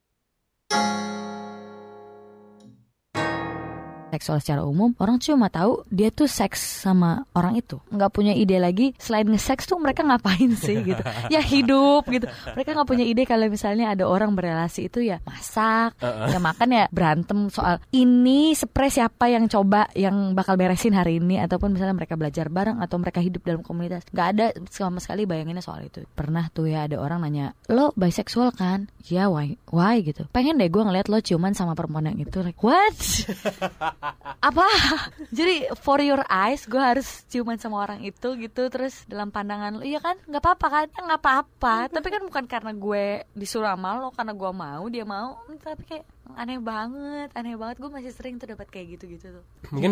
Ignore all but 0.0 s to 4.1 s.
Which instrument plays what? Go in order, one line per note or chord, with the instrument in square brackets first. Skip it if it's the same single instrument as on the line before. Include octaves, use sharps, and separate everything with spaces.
[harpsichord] G#2 F3 C#4 G#4
[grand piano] D#1 G#5 [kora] D#3 E3 A#3 [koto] C#4 D#4 C#5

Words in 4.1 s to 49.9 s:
seksual secara umum orang cuma tahu dia tuh seks sama orang itu. Nggak punya ide lagi selain nge-seks tuh mereka ngapain sih gitu. Ya hidup gitu. Mereka nggak punya ide kalau misalnya ada orang berrelasi itu ya masak ya makan ya berantem. Soal ini spray siapa yang coba yang bakal beresin hari ini ataupun misalnya mereka belajar bareng atau mereka hidup dalam komunitas. Nggak ada sama sekali bayanginnya soal itu. Pernah tuh ya ada orang nanya lo bisexual kan? Ya why why? gitu. Pengen deh gue ngeliat lo ciuman sama perempuan yang itu. Like what? Apa? Jadi for your eyes gue harus ciuman sama orang itu gitu terus dalam pandangan lo iya kan? Nggak apa-apa kan? Ya nggak apa-apa. Tapi kan bukan karena gue disuruh sama lo karena gue mau dia mau. Tapi kayak aneh banget aneh banget gue masih sering tuh dapat kayak gitu-gitu tuh Mungkin